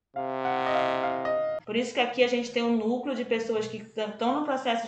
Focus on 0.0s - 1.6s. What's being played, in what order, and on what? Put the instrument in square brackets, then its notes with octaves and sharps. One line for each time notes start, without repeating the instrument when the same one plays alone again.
[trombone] C3 [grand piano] F5
[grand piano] F#5
D#5
F5
F5
D#5